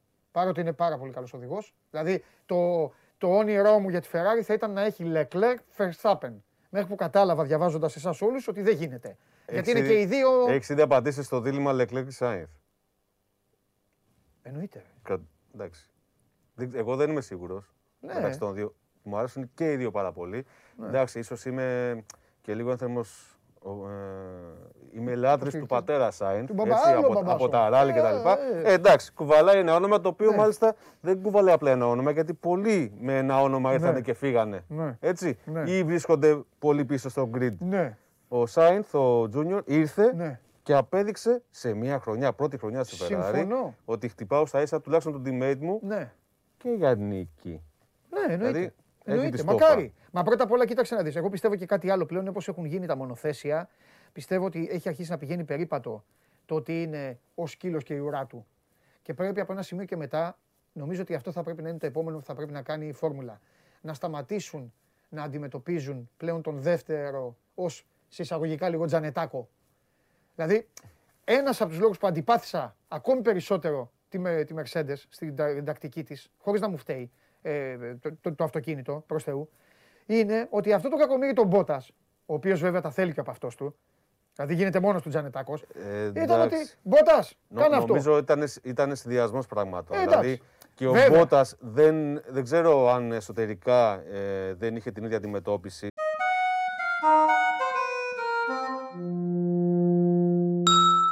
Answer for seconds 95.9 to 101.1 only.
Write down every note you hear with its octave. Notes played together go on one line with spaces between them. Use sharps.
D#5
F#5
F5
D#4
F#5
C5
B4
A#4
C4
F3
E6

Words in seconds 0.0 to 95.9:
Παρότι είναι πάρα πολύ καλός οδηγός. Δηλαδή το, το όνειρό μου για τη Ferrari θα ήταν να έχει Leclerc Verstappen. Μέχρι που κατάλαβα διαβάζοντας εσάς όλους ότι δεν γίνεται. Γιατί είναι και οι δύο. Έχεις ήδη απαντήσει στο δίλημα Leclerc Sainz. Εννοείται. Κα... Εντάξει. Εγώ δεν είμαι σίγουρος. Ναι. Μεταξύ των δύο. Μου αρέσουν και οι δύο πάρα πολύ. Ναι. Εντάξει, ίσως είμαι και λίγο ένθερμο ε, είμαι λάτρης του πατέρα Σάιν, από, από τα ράλι κτλ. Ε, ε, εντάξει, κουβαλάει ένα όνομα το οποίο ναι. μάλιστα δεν κουβαλάει απλά ένα όνομα γιατί πολλοί με ένα όνομα ήρθαν ναι. και φύγανε. Ναι. Έτσι, ή βρίσκονται πολύ πίσω στο grid. Ο Σάινθ, ο Τζούνιορ, ήρθε και απέδειξε σε μια χρονιά, πρώτη χρονιά στη Ferrari, ότι χτυπάω στα ίσα τουλάχιστον τον teammate μου και για νίκη. Ναι, εννοείται. Δηλαδή, Εννοείται, μακάρι. Μα πρώτα απ' όλα κοίταξε να δεις. Εγώ πιστεύω και κάτι άλλο πλέον, όπως έχουν γίνει τα μονοθέσια. Πιστεύω ότι έχει αρχίσει να πηγαίνει περίπατο το ότι είναι ο σκύλος και η ουρά του. Και πρέπει από ένα σημείο και μετά, νομίζω ότι αυτό θα πρέπει να είναι το επόμενο που θα πρέπει να κάνει η φόρμουλα. Να σταματήσουν να αντιμετωπίζουν πλέον τον δεύτερο ως συσσαγωγικά λίγο τζανετάκο. Δηλαδή, ένας από τους λόγους που αντιπάθησα ακόμη περισσότερο τη, τη Mercedes στην τακτική της, χωρίς να μου φταίει, ε, το, το, το, αυτοκίνητο, προς Θεού, είναι ότι αυτό το κακομίρι τον Μπότας, ο οποίος βέβαια τα θέλει και από αυτό του, δηλαδή γίνεται μόνος του Τζανετάκος, ε, ήταν ότι Μπότας, κάνε αυτό. Νομίζω ήταν, ήταν συνδυασμός πραγμάτων. Ε, δηλαδή και ο Μπότας δεν, δεν ξέρω αν εσωτερικά ε, δεν είχε την ίδια αντιμετώπιση.